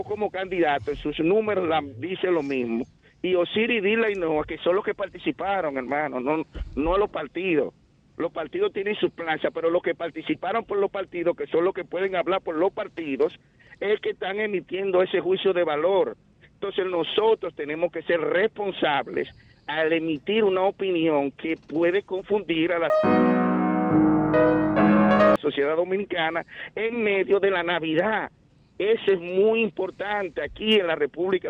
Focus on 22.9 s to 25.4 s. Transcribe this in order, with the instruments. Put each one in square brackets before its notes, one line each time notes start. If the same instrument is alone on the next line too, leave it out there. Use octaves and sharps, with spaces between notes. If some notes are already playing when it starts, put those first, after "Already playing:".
Already playing: [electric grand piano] D#5
G#2 F#3 B3
A#1 G#2 D#3
B4 D#5
A#1 G#2 E3 G#3 C#5 E5
C#5
D#5